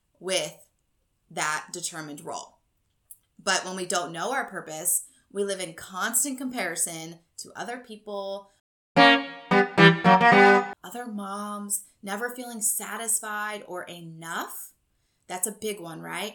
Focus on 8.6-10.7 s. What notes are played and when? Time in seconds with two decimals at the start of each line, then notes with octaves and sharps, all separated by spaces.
8.96 A#3 C#4
9.51 G3 B3
9.78 E3 G3
10.04 F#3 A#3
10.21 A#3
10.32 G3 B3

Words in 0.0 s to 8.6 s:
with that determined role. But when we don't know our purpose, we live in constant comparison to other people,